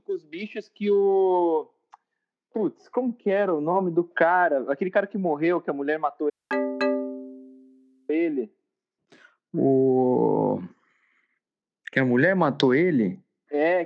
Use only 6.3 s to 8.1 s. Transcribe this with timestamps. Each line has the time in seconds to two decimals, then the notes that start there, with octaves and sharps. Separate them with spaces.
6.51 C4 G4 D5
6.81 C4 G4 D5